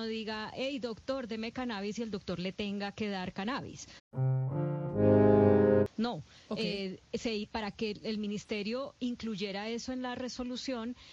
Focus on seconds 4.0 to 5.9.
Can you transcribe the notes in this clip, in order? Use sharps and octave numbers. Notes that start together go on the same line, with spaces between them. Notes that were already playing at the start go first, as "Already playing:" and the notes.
C3
D3 F3
G#1 G#2 C3 G#3
G2